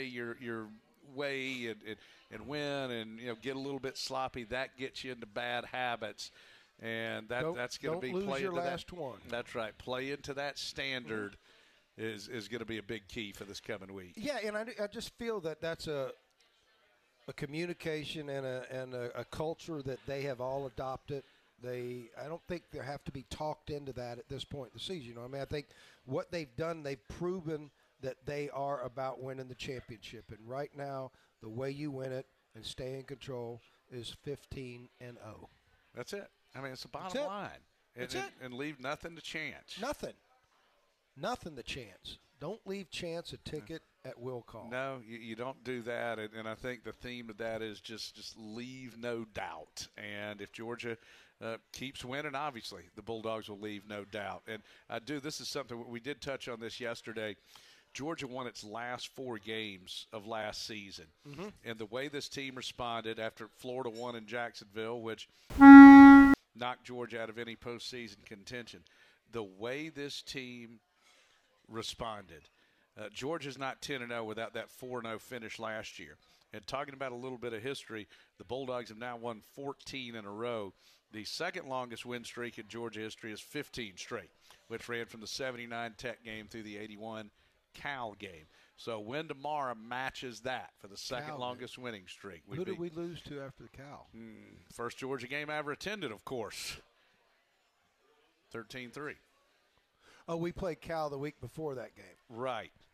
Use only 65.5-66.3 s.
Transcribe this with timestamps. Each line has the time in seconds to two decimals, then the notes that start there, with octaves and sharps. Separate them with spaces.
65.60 C#4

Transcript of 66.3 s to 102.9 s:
knocked Georgia out of any postseason contention, the way this team responded. Uh, Georgia's not 10 and 0 without that 4 0 finish last year. And talking about a little bit of history, the Bulldogs have now won 14 in a row. The second longest win streak in Georgia history is 15 straight, which ran from the 79 Tech game through the 81 Cal game. So win tomorrow matches that for the second Cal, longest winning streak. Who We'd did we lose to after the cow? Hmm. First Georgia game I ever attended, of course. 13 3. Oh, we played Cal the week before that game. Right.